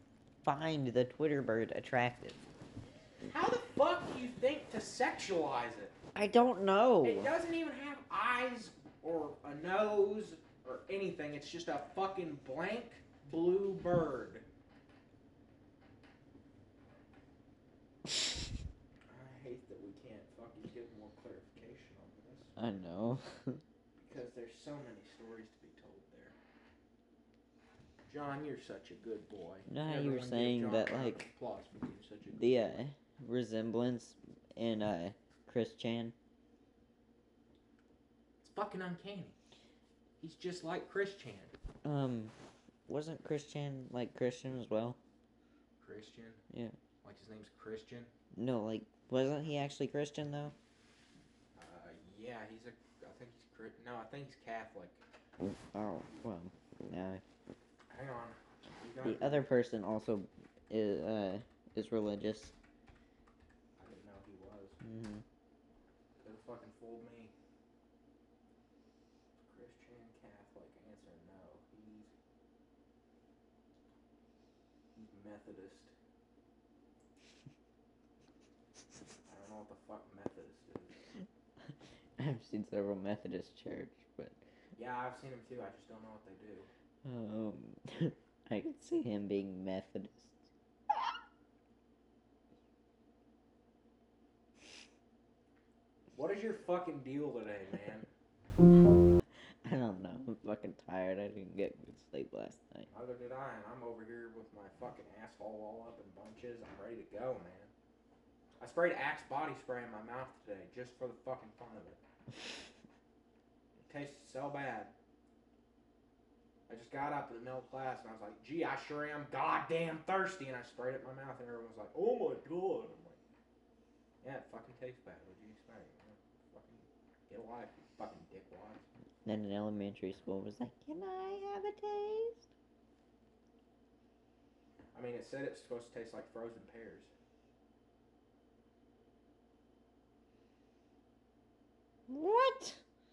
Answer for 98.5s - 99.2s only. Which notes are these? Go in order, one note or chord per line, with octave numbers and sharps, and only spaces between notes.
F3
F2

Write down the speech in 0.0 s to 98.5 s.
find the Twitter bird attractive? How the fuck do you think to sexualize it? I don't know. It doesn't even have eyes or a nose or anything. It's just a fucking blank blue bird. I hate that we can't fucking give more clarification on this I know. because there's so many stories to be told there. John, you're such a good boy. You know how you were saying that, a round of like, applause for being such a good the uh, resemblance in uh, Chris Chan. It's fucking uncanny. He's just like Chris Chan. Um, wasn't Chris Chan like Christian as well? Christian? Yeah. Like his name's Christian? No, like wasn't he actually Christian though? Yeah, he's a. I think he's no, I think he's Catholic. Oh well, no. Hang on. The other person also is uh is religious. I didn't know he was. hmm Could have fucking fooled me. Christian Catholic. Answer no. He's. He's Methodist. I don't know what the fuck Methodist is. I've seen several Methodist church, but Yeah, I've seen him too. I just don't know what they do. um, I could see him being Methodist. What is your fucking deal today, man?